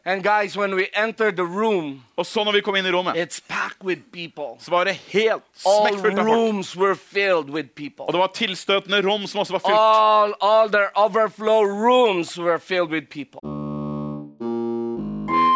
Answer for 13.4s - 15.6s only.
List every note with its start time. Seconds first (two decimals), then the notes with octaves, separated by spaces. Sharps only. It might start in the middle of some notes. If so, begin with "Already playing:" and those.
13.43 D2
14.40 A#2
14.96 G#1
15.28 E2 C6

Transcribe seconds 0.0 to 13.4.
And guys, when we entered the room, Og så når vi kom inn i rommet, it's packed with people. så var det helt smekkfullt av folk. were filled with people. Og det var tilstøtende rom som også var fylt. All, all their overflow rooms were filled with people.